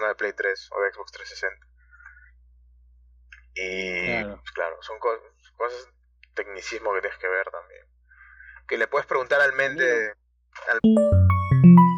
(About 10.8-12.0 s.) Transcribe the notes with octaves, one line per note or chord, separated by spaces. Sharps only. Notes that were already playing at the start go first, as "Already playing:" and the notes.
A3
D5
F#2
C#6
C3
F3
B5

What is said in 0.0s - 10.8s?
una de Play 3 o de Xbox 360 y pues, claro, son cosas tecnicismo que tienes que ver también que le puedes preguntar al men, al